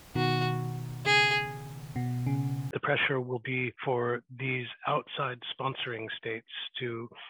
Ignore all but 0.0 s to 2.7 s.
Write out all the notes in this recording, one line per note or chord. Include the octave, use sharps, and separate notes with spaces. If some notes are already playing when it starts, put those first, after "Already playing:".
B2 D#3 F#4
C#3 G#4
B2
C#3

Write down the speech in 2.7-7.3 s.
the pressure will be for these outside sponsoring states to